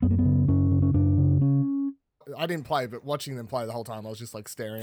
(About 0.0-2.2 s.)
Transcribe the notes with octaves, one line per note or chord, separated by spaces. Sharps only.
F#2 B3
A#3
B3
C#3
F#2 C#4
C#3
C#4
F#2 D4
C#3
C#4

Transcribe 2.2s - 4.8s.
I didn't play, but watching them play the whole time, I was just like staring.